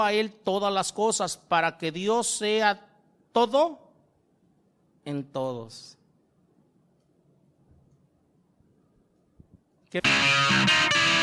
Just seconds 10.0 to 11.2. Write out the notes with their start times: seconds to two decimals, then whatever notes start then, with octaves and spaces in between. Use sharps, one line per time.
10.05 C#3 G#3
10.22 C#3
10.50 C2
10.68 D#4 F4
10.91 E4 D5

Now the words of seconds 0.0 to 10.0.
a él todas las cosas, para que Dios sea todo en todos. Qué